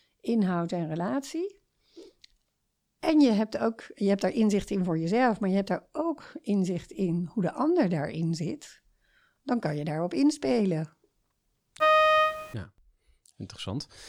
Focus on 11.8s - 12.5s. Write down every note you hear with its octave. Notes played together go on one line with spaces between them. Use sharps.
D#5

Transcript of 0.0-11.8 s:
inhoud en relatie. En je hebt ook, je hebt daar inzicht in voor jezelf, maar je hebt daar ook inzicht in hoe de ander daarin zit. Dan kan je daarop inspelen.